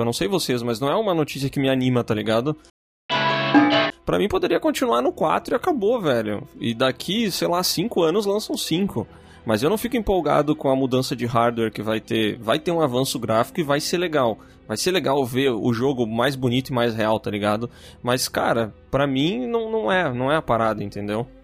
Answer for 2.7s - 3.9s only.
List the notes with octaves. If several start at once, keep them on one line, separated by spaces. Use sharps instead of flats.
C#2 C#4 D4 E4 B4
G4 C#5
A#2 E3 F3 D4
A#2 D#3 G3 E4 G#4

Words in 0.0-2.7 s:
Eu não sei vocês, mas não é uma notícia que me anima, tá ligado?